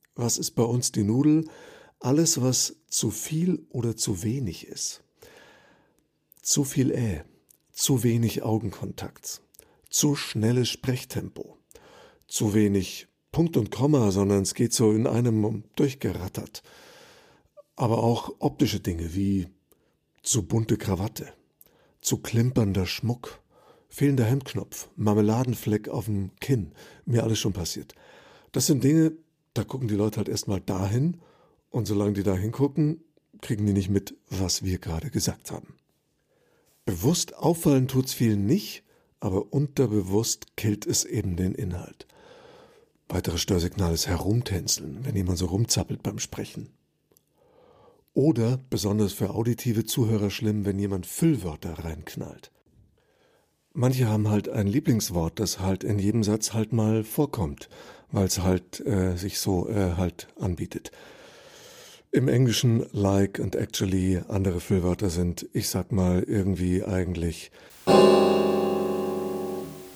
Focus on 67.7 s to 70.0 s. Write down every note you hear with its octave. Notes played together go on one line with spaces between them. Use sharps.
F#2 E3 G3 G#3 C4 D#4